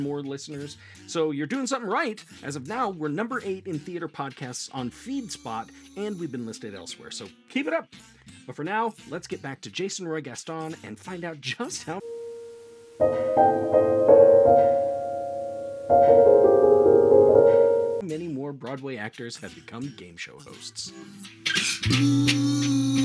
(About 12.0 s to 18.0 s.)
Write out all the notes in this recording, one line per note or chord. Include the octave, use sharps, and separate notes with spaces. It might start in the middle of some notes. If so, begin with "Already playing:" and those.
Already playing: A#4
C5 D#5
D#5 G5
C5 D#5
A#4 C#5
C#5 F5
C#5 F5
A#4 C#5
G#4 C5
G4
G#4
G4 A#4
G#4 C5
D#5
A#4 C#5